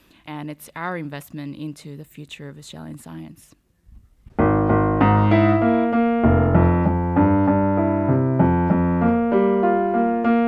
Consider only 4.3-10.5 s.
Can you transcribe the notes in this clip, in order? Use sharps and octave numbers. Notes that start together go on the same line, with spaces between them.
G#1
G#1
G#2
E4
A#3
A#3
F1
F2
F2
G2
G2
E4
C3
F2
F2
A#3
G3
F4
A#3
A#3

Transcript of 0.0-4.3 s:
And it's our investment into the future of Australian science.